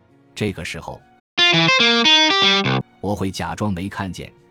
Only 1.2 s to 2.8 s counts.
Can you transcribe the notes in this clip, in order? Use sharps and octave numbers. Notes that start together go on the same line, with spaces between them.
F4
E3
C5
A#3
D#4
G4
G3
C2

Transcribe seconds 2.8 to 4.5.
我会假装没看见，